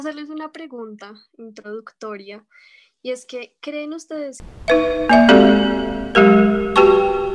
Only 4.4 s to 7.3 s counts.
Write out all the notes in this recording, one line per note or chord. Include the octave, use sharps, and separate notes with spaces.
D#4 B4 E5
A#3 D5 E5
G#3 C4 F#4 G4 A4 D5
F#3 G#3 G4 A#4
F#4 G4 B4 G5 A5 C#6